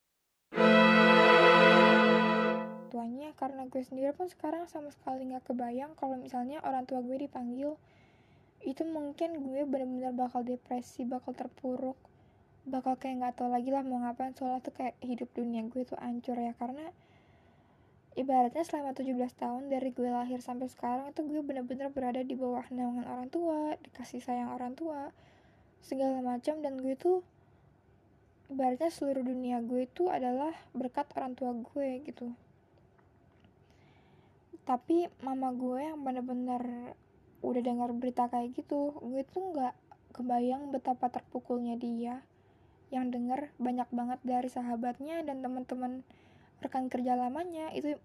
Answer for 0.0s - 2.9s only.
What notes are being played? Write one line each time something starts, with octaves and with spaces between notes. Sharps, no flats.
F3 A3 A4 B4 E5